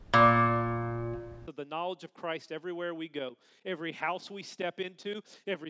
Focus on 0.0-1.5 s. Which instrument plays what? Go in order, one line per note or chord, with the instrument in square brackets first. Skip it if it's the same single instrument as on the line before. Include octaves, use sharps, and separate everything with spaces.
[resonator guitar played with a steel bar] A#2